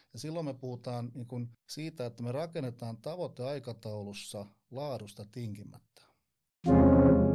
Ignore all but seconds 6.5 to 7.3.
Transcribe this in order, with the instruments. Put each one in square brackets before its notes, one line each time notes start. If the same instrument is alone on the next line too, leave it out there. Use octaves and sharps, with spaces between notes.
[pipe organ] E2 C3 F3 G#3 C#4 F4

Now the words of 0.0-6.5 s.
Ja silloin me puhutaan niin kuin siitä, että me rakennetaan tavoiteaikataulussa laadusta tinkimättä.